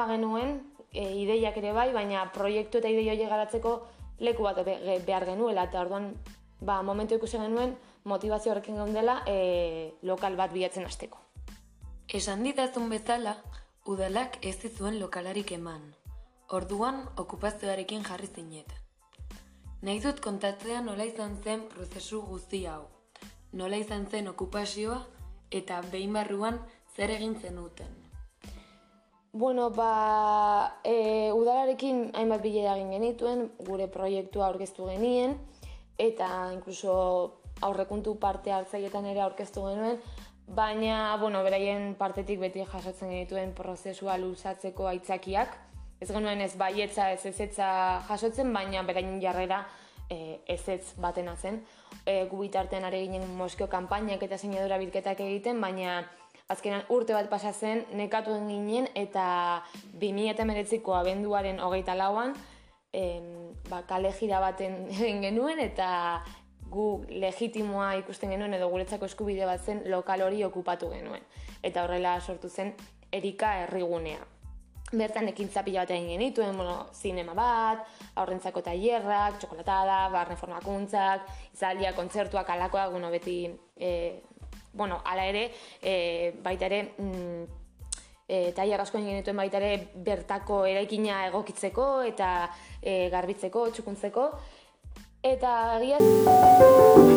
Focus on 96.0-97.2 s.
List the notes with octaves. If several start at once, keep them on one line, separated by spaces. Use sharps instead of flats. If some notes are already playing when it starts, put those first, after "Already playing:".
Already playing: A2 G3 C4 G4 A4
F#5
F#5
C5
A4
E3 B3 D4 G4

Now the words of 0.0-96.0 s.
ba genuen, e, ideiak ere bai, baina proiektu eta idei hori garatzeko leku bat behar genuela, eta orduan ba, momentu ikusi genuen motivazio horrekin gaundela e, lokal bat bilatzen hasteko. Esan ditazun bezala, udalak ez zuen lokalarik eman, Orduan, okupazioarekin jarri zinet. Nahi dut kontatzea nola izan zen prozesu guzti hau. Nola izan zen okupazioa eta behin barruan zer egin zenuten. Bueno, ba, e, udalarekin hainbat bilera egin genituen, gure proiektua aurkeztu genien, eta inkluso aurrekuntu parte hartzaietan ere aurkeztu genuen, baina, bueno, beraien partetik beti jasotzen genituen prozesua luzatzeko aitzakiak, ez genuen ez baietza ez ezetza jasotzen, baina berain jarrera e, ezetz batena zen. E, gu bitartean are ginen Moskeo kanpainak eta sinadura bilketak egiten, baina azkenan urte bat pasa zen nekatu ginen eta 2019ko abenduaren hogeita lauan e, ba, kale jira baten egin genuen eta gu legitimoa ikusten genuen edo guretzako eskubide bat zen lokal hori okupatu genuen. Eta horrela sortu zen Erika herrigunea bertan ekintza pila bat egin genituen, bueno, zinema bat, aurrentzako tailerrak, txokolatada, barne formakuntzak, izalia, kontzertuak, alakoak, bueno, beti, e, bueno, ala ere, e, baita ere, mm, e, tailer asko egin genituen baita ere bertako eraikina egokitzeko eta e, garbitzeko, txukuntzeko. Eta egia